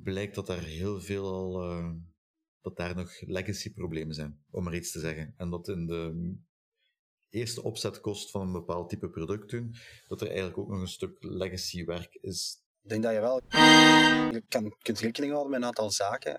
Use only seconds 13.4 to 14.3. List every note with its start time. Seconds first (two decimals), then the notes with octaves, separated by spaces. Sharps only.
13.54 D#3 B3 A#5 G6 C7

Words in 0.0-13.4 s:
blijkt dat er heel veel al, eh, dat daar nog legacy problemen zijn, om maar iets te zeggen. En dat in de eerste opzetkost van een bepaald type product doen, dat er eigenlijk ook nog een stuk legacy werk is. Ik denk dat je wel